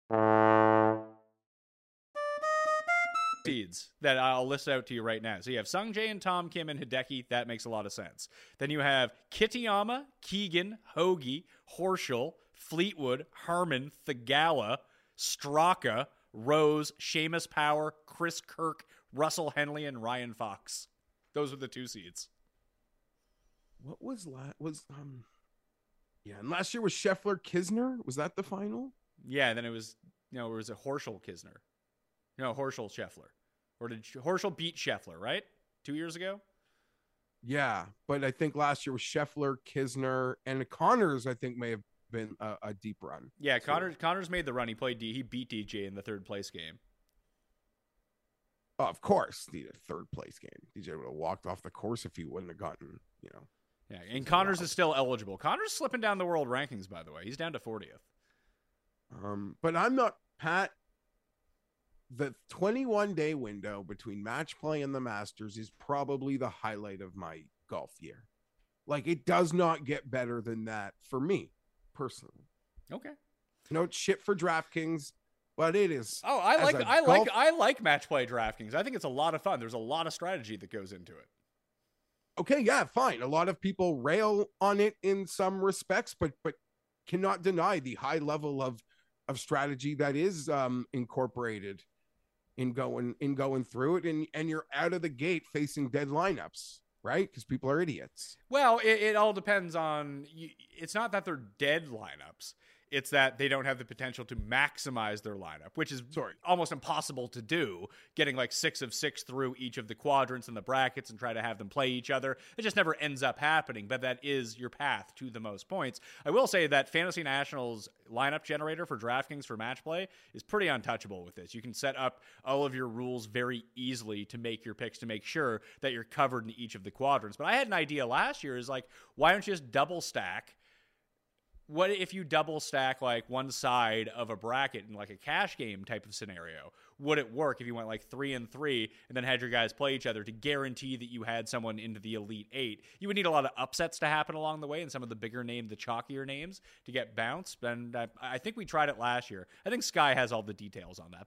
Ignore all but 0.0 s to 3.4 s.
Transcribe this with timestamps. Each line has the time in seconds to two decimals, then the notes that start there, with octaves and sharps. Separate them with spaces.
0.11 A2
2.16 D5
2.42 D#5
2.66 D#5
2.88 F5
3.15 E6